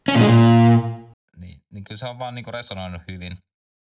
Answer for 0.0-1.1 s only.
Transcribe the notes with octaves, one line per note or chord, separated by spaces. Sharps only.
C#4
A#2
G#3
A#2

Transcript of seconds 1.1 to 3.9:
niin, niin kyllä se on vaan niin resonoinut hyvin.